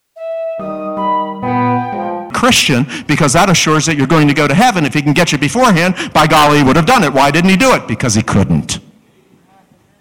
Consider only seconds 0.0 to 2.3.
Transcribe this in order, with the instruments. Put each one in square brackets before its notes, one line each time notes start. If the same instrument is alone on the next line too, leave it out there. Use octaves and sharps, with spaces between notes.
[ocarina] E5
[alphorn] D#3 [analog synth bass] G3 [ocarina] D#6
[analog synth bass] G3 [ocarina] B5
[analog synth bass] A#2 [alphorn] B3 [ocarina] G5
[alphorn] F3 [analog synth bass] G#3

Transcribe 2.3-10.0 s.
Christian because that assures that you're going to go to heaven. If he can get you beforehand, by golly, he would have done it. Why didn't he do it? Because he couldn't.